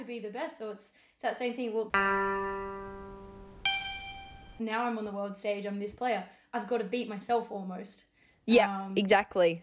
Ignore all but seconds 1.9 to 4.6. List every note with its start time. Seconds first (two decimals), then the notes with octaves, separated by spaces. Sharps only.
1.94 G3
3.65 G5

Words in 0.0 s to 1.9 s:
be the best. So it's, it's that same thing. Well,